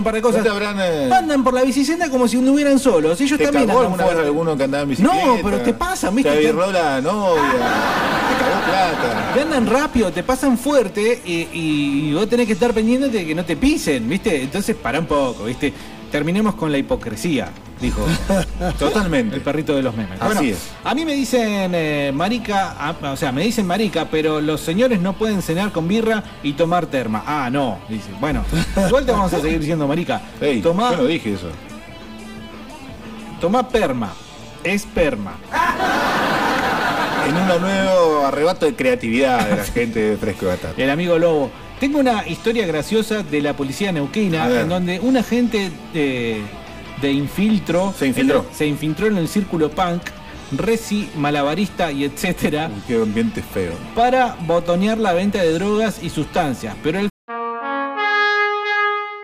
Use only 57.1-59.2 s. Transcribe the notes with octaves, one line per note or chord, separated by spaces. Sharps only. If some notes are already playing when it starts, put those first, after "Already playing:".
A#3
C#4
G#4
G#4